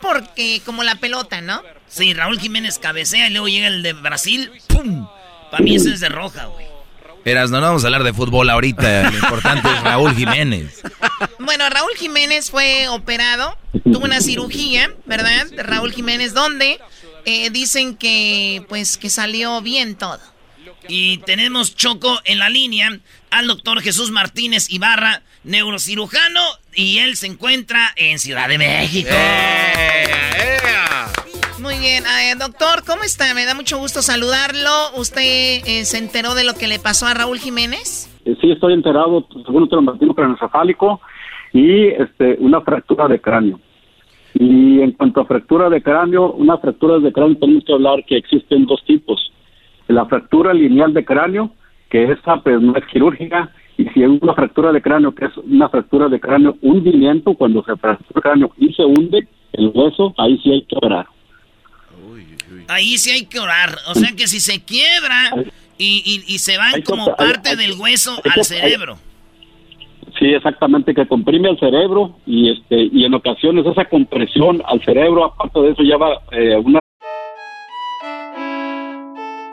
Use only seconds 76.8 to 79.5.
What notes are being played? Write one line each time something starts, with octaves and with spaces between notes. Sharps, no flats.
A4 D#5
G#5
B5
D4 E5
C#4 E4
A4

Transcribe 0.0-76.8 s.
porque como la pelota, ¿no? Sí, Raúl Jiménez cabecea y luego llega el de Brasil, ¡pum! Para mí ese es de roja, güey. Erasno, no vamos a hablar de fútbol ahorita. Lo importante es Raúl Jiménez. Bueno, Raúl Jiménez fue operado, tuvo una cirugía, ¿verdad? Raúl Jiménez, donde eh, dicen que, pues, que salió bien todo. Y tenemos Choco en la línea al doctor Jesús Martínez Ibarra, neurocirujano, y él se encuentra en Ciudad de México. Muy bien, eh, doctor, ¿cómo está? Me da mucho gusto saludarlo. ¿Usted eh, se enteró de lo que le pasó a Raúl Jiménez? Eh, Sí, estoy enterado, según un traumatismo craneoencefálico y este, una fractura de cráneo. Y en cuanto a fractura de cráneo, una fractura de cráneo tenemos que hablar que existen dos tipos. La fractura lineal de cráneo, que esa pues no es quirúrgica, y si hay una fractura de cráneo, que es una fractura de cráneo hundimiento, cuando se fractura el cráneo y se hunde el hueso, ahí sí hay que operar. Ahí sí hay que orar. O sea que si se quiebra y, y- y se van Hay como parte hay- del hueso al cerebro. Sí, exactamente, que comprime el cerebro y este y en ocasiones esa compresión al cerebro, aparte de eso, lleva eh, una